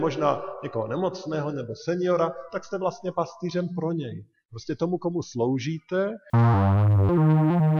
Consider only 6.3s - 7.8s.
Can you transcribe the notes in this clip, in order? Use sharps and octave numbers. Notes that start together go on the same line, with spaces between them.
A#2
G2
G#2
G2
F3
D#3
F3
D#3